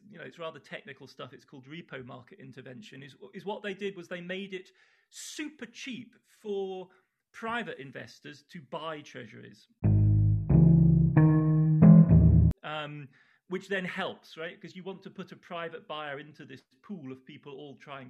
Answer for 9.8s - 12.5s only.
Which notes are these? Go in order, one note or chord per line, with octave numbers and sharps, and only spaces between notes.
G#1
C#2 E3
D#3
E3 G#3
A1 D#2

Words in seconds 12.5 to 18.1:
Um, which then helps, right? Because you want to put a private buyer into this pool of people all trying